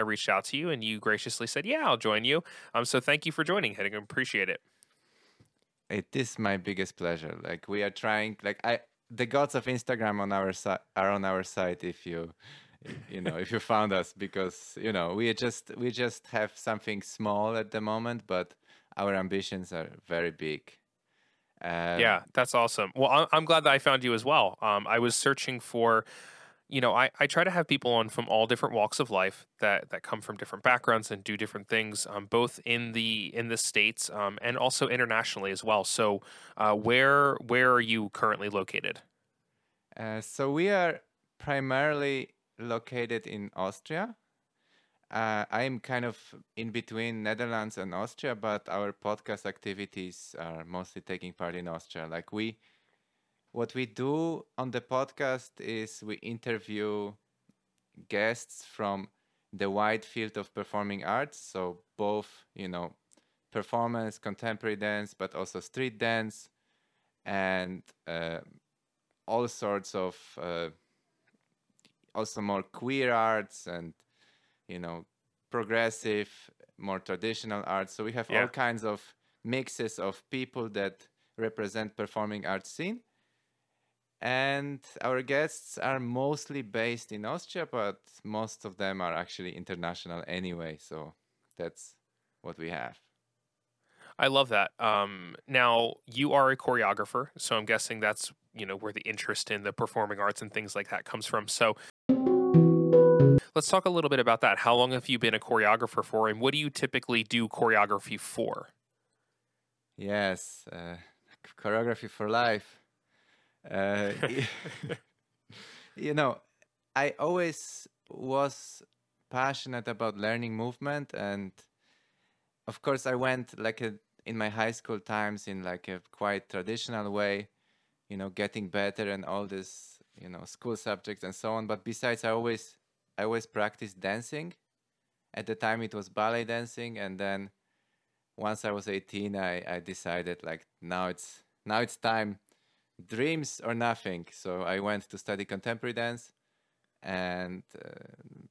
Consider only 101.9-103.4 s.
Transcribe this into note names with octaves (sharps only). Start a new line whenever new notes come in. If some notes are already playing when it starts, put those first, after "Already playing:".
C4
F#4
E3
B4
C#3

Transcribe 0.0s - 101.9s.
I reached out to you, and you graciously said, "Yeah, I'll join you." Um, so thank you for joining, Hitting. Appreciate it. It is my biggest pleasure. Like we are trying. Like I, the gods of Instagram on our side are on our side. If you, you know, if you found us, because you know we just we just have something small at the moment, but our ambitions are very big. Um, yeah, that's awesome. Well, I'm glad that I found you as well. Um, I was searching for, you know, I, I try to have people on from all different walks of life that that come from different backgrounds and do different things, um, both in the in the states um, and also internationally as well. So, uh, where where are you currently located? Uh, so we are primarily located in Austria uh, I'm kind of in between Netherlands and Austria, but our podcast activities are mostly taking part in Austria. Like we, what we do on the podcast is we interview guests from the wide field of performing arts. So both, you know, performance, contemporary dance, but also street dance, and uh, all sorts of uh, also more queer arts and you know, progressive, more traditional art. So we have yeah. all kinds of mixes of people that represent performing arts scene. And our guests are mostly based in Austria, but most of them are actually international anyway. So that's what we have. I love that. Um, now you are a choreographer, so I'm guessing that's you know where the interest in the performing arts and things like that comes from. So